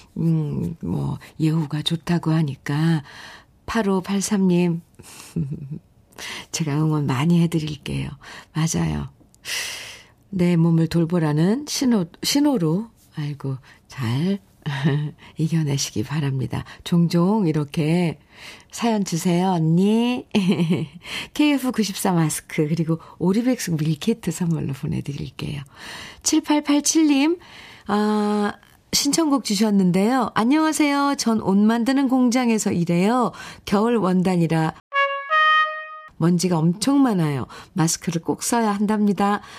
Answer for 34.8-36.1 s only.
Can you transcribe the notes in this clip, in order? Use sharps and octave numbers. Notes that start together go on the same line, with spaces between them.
C#5
D#5